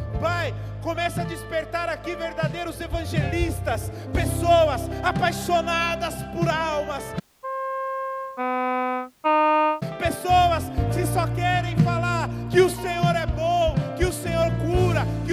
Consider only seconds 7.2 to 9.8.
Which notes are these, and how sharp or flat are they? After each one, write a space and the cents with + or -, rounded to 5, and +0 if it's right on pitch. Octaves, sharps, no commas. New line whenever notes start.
C5 +30
B3 +45
D#4 -25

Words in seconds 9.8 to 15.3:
pessoas que só querem falar que o Senhor é bom, que o Senhor cura, que